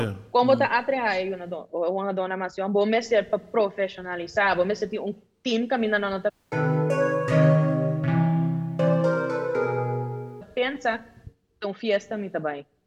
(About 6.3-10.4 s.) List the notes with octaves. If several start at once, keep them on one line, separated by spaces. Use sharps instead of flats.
C3 D#3 A4 B4
B4 C#5
C3 D#3 C#5 D#5
C3 E3
C3 E3 C5 D5
A#4 C5
A4 B4
B2 G#4 A#4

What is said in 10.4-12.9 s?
pensa, então fiesta me também.